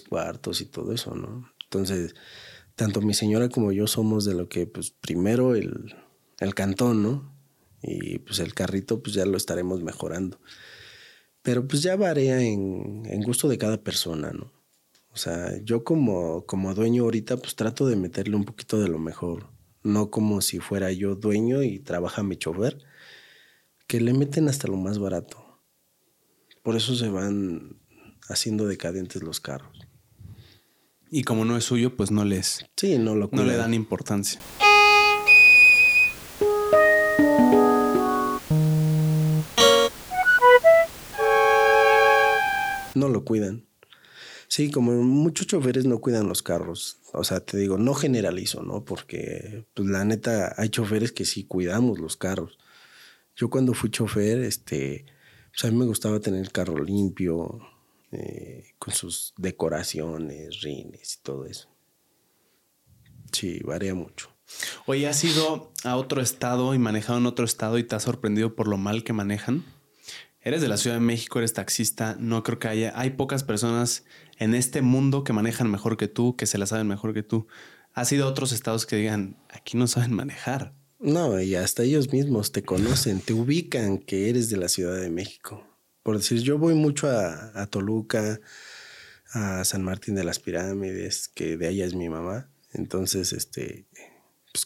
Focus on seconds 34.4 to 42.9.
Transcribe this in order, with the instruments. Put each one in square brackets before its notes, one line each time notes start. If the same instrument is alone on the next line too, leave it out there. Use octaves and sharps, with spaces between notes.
[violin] G#4
D#7
[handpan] G#4
D#5
D4
B3
G#4
F#4
[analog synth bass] D#3
[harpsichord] A#3 C#4
[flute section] F#5
F#6
B4
E5
[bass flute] A4 [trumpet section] C#5 [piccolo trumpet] G5 [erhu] G#5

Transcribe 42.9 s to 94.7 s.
No lo cuidan. Sí, como muchos choferes no cuidan los carros. O sea, te digo, no generalizo, ¿no? Porque, pues la neta, hay choferes que sí cuidamos los carros. Yo cuando fui chofer, este, pues a mí me gustaba tener el carro limpio, eh, con sus decoraciones, rines y todo eso. Sí, varía mucho. Oye, ¿has ido a otro estado y manejado en otro estado y te has sorprendido por lo mal que manejan? Eres de la Ciudad de México, eres taxista, no creo que haya, hay pocas personas en este mundo que manejan mejor que tú, que se la saben mejor que tú. ¿Has ido a otros estados que digan, aquí no saben manejar? No, y hasta ellos mismos te conocen, te ubican que eres de la Ciudad de México. Por decir, yo voy mucho a, a Toluca, a San Martín de las Pirámides, que de allá es mi mamá. Entonces, este, pues